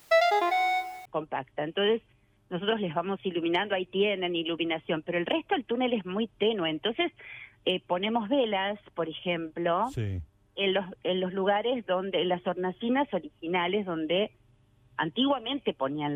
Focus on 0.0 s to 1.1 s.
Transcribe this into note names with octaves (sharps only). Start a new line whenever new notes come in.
E5
F5
G#4
F4
F#5